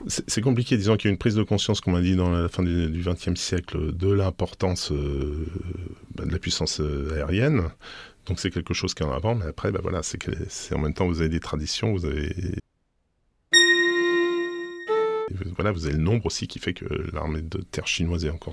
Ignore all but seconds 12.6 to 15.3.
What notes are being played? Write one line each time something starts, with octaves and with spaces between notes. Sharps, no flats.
F4 A#6
A4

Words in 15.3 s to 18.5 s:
voilà, vous avez le nombre aussi qui fait que l'armée de terre chinoise est encore